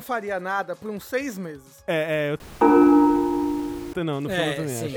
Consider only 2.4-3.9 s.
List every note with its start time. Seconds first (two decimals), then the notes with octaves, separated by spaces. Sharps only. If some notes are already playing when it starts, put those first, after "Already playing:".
2.61 C#4 D4 F4 A#4 G#5 A#5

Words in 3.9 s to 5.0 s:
eu não, no fundo É, eu também acho.